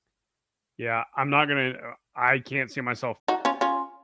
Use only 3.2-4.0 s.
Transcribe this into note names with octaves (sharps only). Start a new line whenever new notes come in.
D#4 F#4
C#4 F4
C#4 F4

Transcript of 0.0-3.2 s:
Yeah, I'm not gonna. I can't see myself